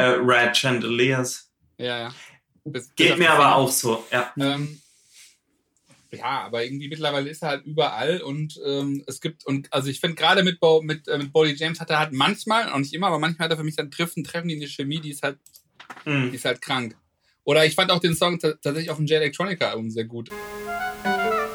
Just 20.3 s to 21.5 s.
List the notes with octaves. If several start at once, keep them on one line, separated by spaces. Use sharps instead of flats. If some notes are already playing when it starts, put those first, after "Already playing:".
Already playing: G#3
F5
F#5
G3 F#5
F5
A3
E5
D5